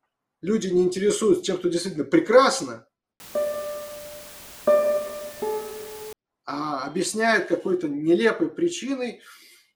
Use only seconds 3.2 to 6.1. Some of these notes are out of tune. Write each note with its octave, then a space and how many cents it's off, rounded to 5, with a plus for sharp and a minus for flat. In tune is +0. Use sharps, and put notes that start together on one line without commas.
D5 +15
D5 +20
A4 -40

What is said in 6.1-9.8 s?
а объясняют какой-то нелепой причиной,